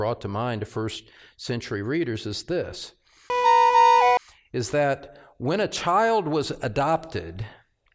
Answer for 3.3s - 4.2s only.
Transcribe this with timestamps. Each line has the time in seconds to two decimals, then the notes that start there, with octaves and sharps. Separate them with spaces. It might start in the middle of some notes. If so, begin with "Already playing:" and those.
Already playing: B4
3.44 A#5
3.73 A#5
4.01 F#5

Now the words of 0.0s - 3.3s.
brought to mind to first century readers, is this: